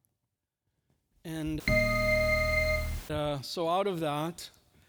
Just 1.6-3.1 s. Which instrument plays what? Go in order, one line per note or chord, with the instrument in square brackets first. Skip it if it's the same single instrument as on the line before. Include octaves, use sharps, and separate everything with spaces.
[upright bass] D#1 [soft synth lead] D#5 [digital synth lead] C7